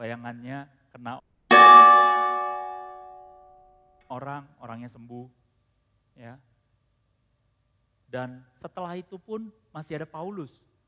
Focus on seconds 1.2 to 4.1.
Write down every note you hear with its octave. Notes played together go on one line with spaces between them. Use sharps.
F#4 D5 G#5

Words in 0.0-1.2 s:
bayangannya kena